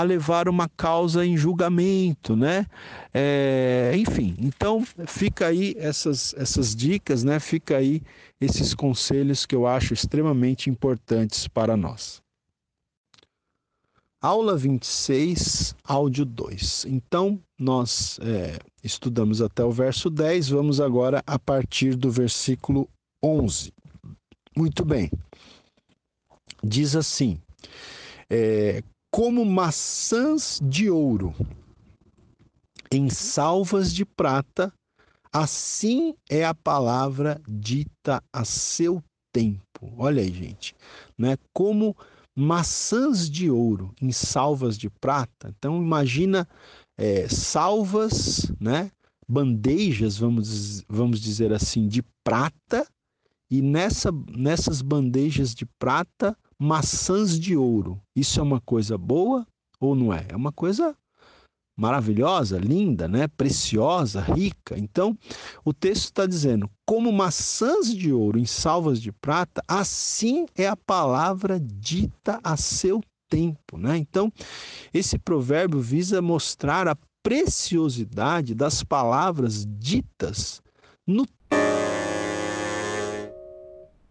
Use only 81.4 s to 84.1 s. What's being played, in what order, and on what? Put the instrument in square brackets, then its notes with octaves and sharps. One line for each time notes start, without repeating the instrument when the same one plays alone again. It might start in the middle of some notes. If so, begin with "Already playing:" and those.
[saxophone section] F2 G#2 [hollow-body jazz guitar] D4 [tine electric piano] F#4 C#5 D#5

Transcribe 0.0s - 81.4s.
levar uma causa em julgamento, né? É, enfim, então fica aí essas, essas dicas, né? Fica aí esses conselhos que eu acho extremamente importantes para nós. Aula 26, áudio 2. Então, nós é, estudamos até o verso 10, vamos agora a partir do versículo 11. Muito bem. Diz assim: é, como maçãs de ouro em salvas de prata, assim é a palavra dita a seu tempo. Olha aí, gente, né? Como maçãs de ouro em salvas de prata. Então imagina é, salvas, né? Bandejas, vamos, vamos dizer assim, de prata, e nessa, nessas bandejas de prata, maçãs de ouro. Isso é uma coisa boa ou não é? É uma coisa maravilhosa, linda, né? preciosa, rica. Então, o texto está dizendo: como maçãs de ouro em salvas de prata, assim é a palavra dita a seu tempo. Né? Então, esse provérbio visa mostrar a preciosidade das palavras ditas no